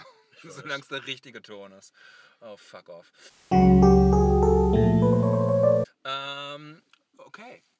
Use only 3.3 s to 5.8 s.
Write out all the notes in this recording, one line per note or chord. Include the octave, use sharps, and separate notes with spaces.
C#2 C#3 F#3 F#4
G4
G#4
A4
A#2 F3 A3
B4
C5
C#5
C5
C#5
D5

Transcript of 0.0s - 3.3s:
Solange es der richtige Ton ist. Oh, fuck off.